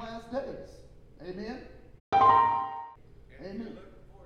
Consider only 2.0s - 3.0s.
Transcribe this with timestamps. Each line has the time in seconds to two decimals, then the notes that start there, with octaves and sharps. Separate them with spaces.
2.13 G5
2.21 C6
2.29 A#5